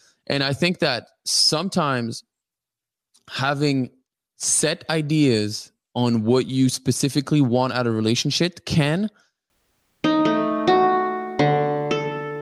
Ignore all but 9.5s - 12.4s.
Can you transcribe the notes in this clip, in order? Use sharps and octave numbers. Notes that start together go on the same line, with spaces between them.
D#4
A3
F#4
D3
A4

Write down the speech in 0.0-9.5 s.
And I think that sometimes having set ideas on what you specifically want out of a relationship can